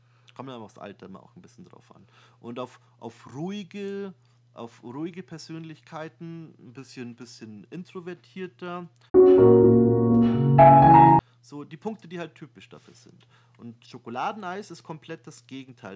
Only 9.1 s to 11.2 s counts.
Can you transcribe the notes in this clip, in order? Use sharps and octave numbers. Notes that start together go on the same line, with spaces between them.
C#4 F#4
A#2 F#4 A#4
A#2
A#3
A#3
C#3
C#4 E5 G#5
E3 G#5
A#5